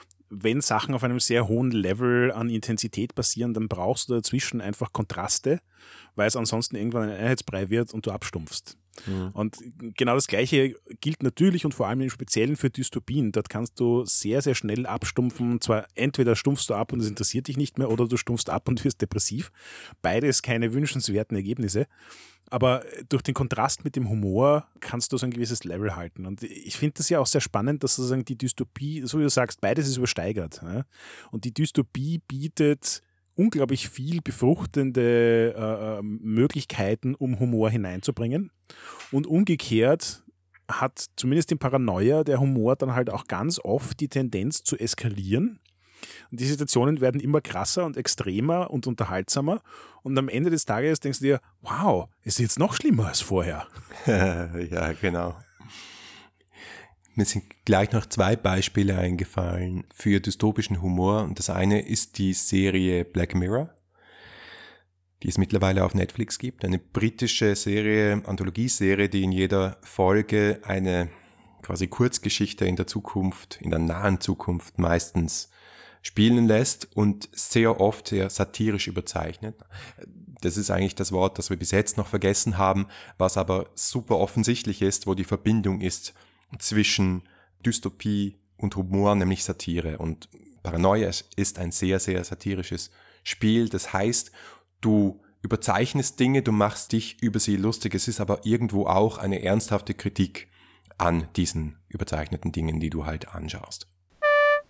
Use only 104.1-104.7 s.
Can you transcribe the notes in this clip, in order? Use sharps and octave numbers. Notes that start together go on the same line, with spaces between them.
D5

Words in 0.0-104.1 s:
wenn Sachen auf einem sehr hohen Level an Intensität passieren, dann brauchst du dazwischen einfach Kontraste, weil es ansonsten irgendwann ein Einheitsbrei wird und du abstumpfst. Mhm. Und genau das Gleiche gilt natürlich und vor allem im Speziellen für Dystopien. Dort kannst du sehr, sehr schnell abstumpfen. Und zwar entweder stumpfst du ab und es interessiert dich nicht mehr oder du stumpfst ab und wirst depressiv. Beides keine wünschenswerten Ergebnisse. Aber durch den Kontrast mit dem Humor kannst du so ein gewisses Level halten. Und ich finde das ja auch sehr spannend, dass sozusagen die Dystopie, so wie du sagst, beides ist übersteigert. Und die Dystopie bietet unglaublich viel befruchtende äh, ähm, Möglichkeiten, um Humor hineinzubringen. Und umgekehrt hat zumindest im Paranoia der Humor dann halt auch ganz oft die Tendenz zu eskalieren. Und die Situationen werden immer krasser und extremer und unterhaltsamer. Und am Ende des Tages denkst du dir, wow, ist jetzt noch schlimmer als vorher. ja, genau. Mir sind gleich noch zwei Beispiele eingefallen für dystopischen Humor. Und das eine ist die Serie Black Mirror, die es mittlerweile auf Netflix gibt. Eine britische Serie, Anthologieserie, die in jeder Folge eine quasi Kurzgeschichte in der Zukunft, in der nahen Zukunft meistens spielen lässt und sehr oft sehr satirisch überzeichnet. Das ist eigentlich das Wort, das wir bis jetzt noch vergessen haben, was aber super offensichtlich ist, wo die Verbindung ist zwischen Dystopie und Humor, nämlich Satire. Und Paranoia ist ein sehr, sehr satirisches Spiel. Das heißt, du überzeichnest Dinge, du machst dich über sie lustig. Es ist aber irgendwo auch eine ernsthafte Kritik an diesen überzeichneten Dingen, die du halt anschaust.